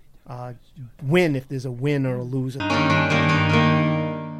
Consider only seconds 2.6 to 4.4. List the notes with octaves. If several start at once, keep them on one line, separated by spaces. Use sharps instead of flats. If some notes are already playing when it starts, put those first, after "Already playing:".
Already playing: G2 D#4
D#3 G3 A#3 C#4
G2 D4
D#3 G3 A#3
G2 D#4
D#3 G3 A#3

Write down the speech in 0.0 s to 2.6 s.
uh, win if there's a win or a loser.